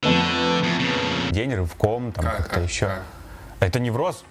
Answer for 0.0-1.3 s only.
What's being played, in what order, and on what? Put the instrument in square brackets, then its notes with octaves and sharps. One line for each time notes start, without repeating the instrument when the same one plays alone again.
[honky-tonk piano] F2 A3 B3 [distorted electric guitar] D3
[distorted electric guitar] E2
A#2 C#3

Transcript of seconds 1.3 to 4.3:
день рывком, там Как, как-то как, еще. как? Это невроз?